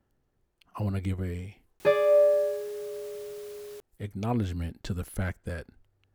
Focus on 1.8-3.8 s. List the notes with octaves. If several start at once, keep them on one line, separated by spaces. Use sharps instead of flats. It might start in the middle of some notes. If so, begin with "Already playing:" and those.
G#4 D5